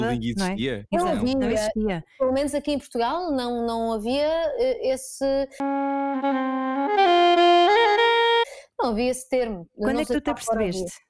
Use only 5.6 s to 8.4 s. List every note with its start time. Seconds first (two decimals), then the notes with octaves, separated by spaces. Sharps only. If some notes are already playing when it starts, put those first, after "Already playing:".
Already playing: C#4
6.15 C4
6.23 C#4
6.32 C4
6.76 C#4
6.88 G#4
6.97 G4
7.06 F4
7.37 F4
7.68 G#4
7.77 A#4
7.86 G#4
7.98 A#4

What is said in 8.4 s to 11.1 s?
Não havia esse termo. Quando é que tu te percebeste